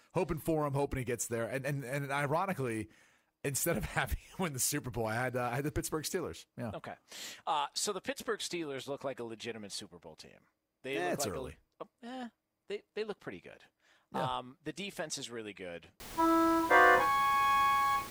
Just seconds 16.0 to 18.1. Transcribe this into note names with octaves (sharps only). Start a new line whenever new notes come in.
E4
D#4 F#4 B4 C5 D5 F5
G#5 C#6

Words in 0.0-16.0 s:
hoping for him, hoping he gets there, and and and ironically, instead of having win the Super Bowl, I had uh, I had the Pittsburgh Steelers. Yeah, Okay. Uh, so the Pittsburgh Steelers look like a legitimate Super Bowl team. They Yeah, look it's like early. A, oh, eh, they they look pretty good. Yeah. Um, the defense is really good.